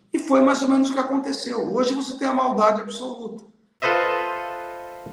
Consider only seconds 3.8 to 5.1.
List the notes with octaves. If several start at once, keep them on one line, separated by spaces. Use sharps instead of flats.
F4 A4 B4 C5 D#5 E5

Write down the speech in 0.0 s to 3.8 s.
e foi mais ou menos o que aconteceu. Hoje você tem a maldade absoluta.